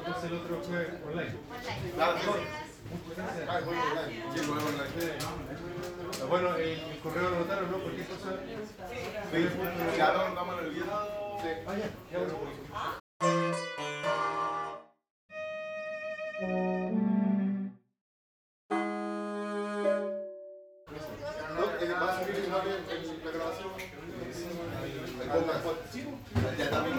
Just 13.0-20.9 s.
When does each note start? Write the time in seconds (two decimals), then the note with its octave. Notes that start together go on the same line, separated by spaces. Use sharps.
13.20 E3 C5 D5
13.52 B4
13.78 D3
14.03 D#2 A#2 D5
15.32 D#5
16.41 B1 F#3
16.90 B2 G3 A3
18.71 G#3 E4 F#5 C#6
19.83 F#4 D5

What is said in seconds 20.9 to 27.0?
No, eh, va a en la grabación. Ya también